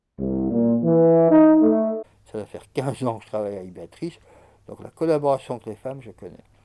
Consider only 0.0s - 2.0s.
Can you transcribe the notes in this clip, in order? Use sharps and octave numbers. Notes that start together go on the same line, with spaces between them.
C2
A#2
E3
D#4
A3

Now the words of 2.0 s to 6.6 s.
Ça va faire 15 ans que je travaille avec Béatrice. Donc la collaboration avec les femmes, je connais.